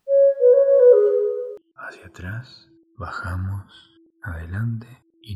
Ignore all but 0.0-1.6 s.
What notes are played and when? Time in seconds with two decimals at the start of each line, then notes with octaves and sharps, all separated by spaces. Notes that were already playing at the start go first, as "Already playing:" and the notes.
0.08 C#5
0.40 B4
0.53 C#5
0.66 C#5
0.79 B4
0.93 G#4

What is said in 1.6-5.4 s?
hacia atrás, bajamos, adelante y